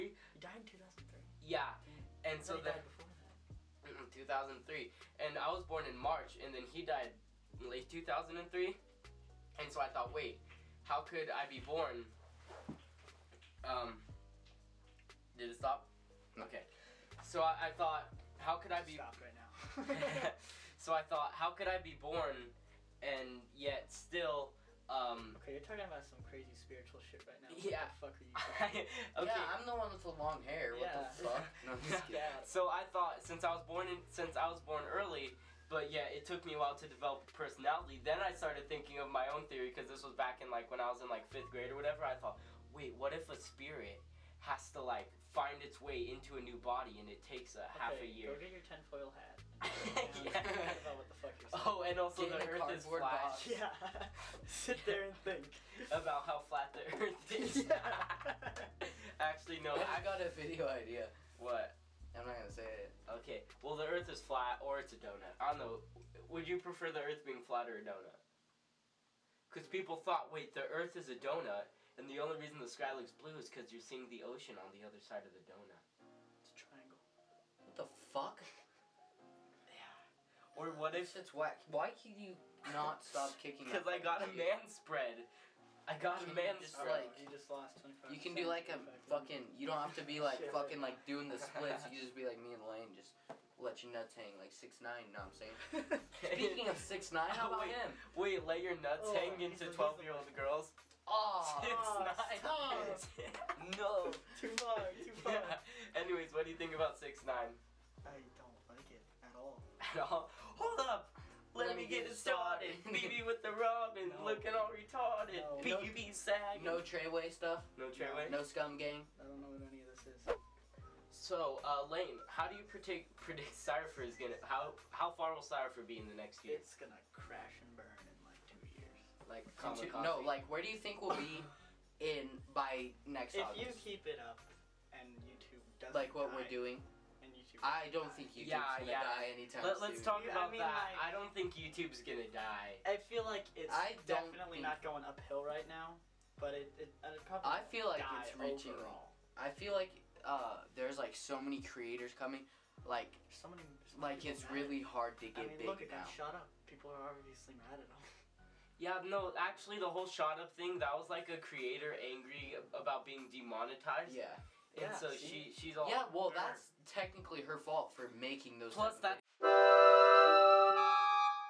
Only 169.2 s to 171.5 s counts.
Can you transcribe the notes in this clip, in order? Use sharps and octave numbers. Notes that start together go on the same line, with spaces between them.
E4 G4 B4 C5 D5 E6
G#5 D6 D#6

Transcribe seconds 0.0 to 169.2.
You died in 2003. Yeah, and so you then died before that. 2003, and I was born in March, and then he died in late 2003, and so I thought, wait, how could I be born? Um, did it stop? Okay, so I, I thought, how could I be? Stop right now. so I thought, how could I be born, and yet still, um, okay, you're talking about some crazy spiritual shit right now. Yeah. What the fuck are you talking okay. Yeah, I'm the one with the long hair. What Yeah. the fuck? No, I'm just kidding. Yeah. So I thought since I was born in since I was born early, but yeah, it took me a while to develop a personality. Then I started thinking of my own theory because this was back in like when I was in like fifth grade or whatever. I thought, wait, what if a spirit has to like find its way into a new body and it takes a half a year? Go get your tinfoil hat. Yeah. About what the fuck you're saying. Oh, and also Get the Earth is flat. box. Yeah. Sit there and think. About how flat the Earth is. Yeah. Actually, no. I I got got a video idea. what? I'm not gonna say it. Okay. Well, the Earth is flat or it's a donut. I don't know. Would you prefer the Earth being flat or a donut? Because people thought, wait, the Earth is a donut, and the only reason the sky looks blue is because you're seeing the ocean on the other side of the donut. It's a triangle. What the fuck? Yeah. Or what if? shit's whack. Why can you not stop kicking? Because I got a fucking man spread. I got a Can you man just, spread. like- you just lost 25. You can do like a fucking. You don't have to be like Shit. fucking like doing the splits. You can just be like me and Lane. Just let your nuts hang like six nine. You know what I'm saying? Speaking of six nine, how Oh, about wait. him? Wait, let your nuts Oh, hang into the- he's the 12 year old girls? Oh, Six nine. no. Too far, too far. Yeah. Anyways, what do you think about six nine? I don't like it at all. At all? Hold up. Let, me get, it started. BB with the Robin, No. looking all retarded. No. BB sag. no Treyway stuff. no Treyway. No scum gang. I don't know what any of this is. So, uh, Lane, how do you predict predict Cypher is gonna? How how far will Cypher be in the next year? It's gonna crash and burn Like Kamikaze. into- no, like where do you think we'll be in by next If August? you keep it up and YouTube doesn't like what die, we're doing. and YouTube I don't die, think YouTube's Yeah, gonna yeah. die anytime Let, soon. let's talk You- I mean, that. like- I don't think YouTube's gonna die. I feel like it's I definitely not going uphill right now, but it it, it probably I feel like die it's reaching. overall. I feel like uh, there's like so many creators coming. Like so many, so many like it's mad. really hard to I get mean, big look at now. that. Shut up. People are obviously mad at him. Yeah, no, actually, the whole shot up thing that was like a creator angry about being demonetized. Yeah. And Yeah, so see? she she's all Yeah, well, "Grr." that's technically her fault for making those Plus, type